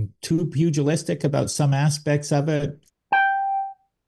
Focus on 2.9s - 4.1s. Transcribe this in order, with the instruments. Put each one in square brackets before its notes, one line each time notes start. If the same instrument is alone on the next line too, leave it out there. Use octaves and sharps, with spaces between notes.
[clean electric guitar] G5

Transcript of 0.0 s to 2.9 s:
too pugilistic about some aspects of it.